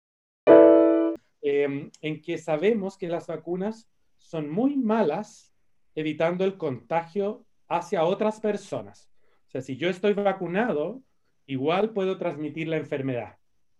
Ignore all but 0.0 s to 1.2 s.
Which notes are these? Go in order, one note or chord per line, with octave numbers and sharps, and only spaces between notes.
E4 A4 B4 D5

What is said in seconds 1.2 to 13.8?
eh, en que sabemos que las vacunas son muy malas evitando el contagio hacia otras personas. O sea, si yo estoy vacunado, igual puedo transmitir la enfermedad.